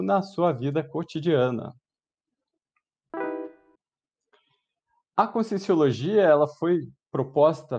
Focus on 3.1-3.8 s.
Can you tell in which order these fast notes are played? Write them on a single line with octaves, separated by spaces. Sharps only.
E4 G4 B4 D#4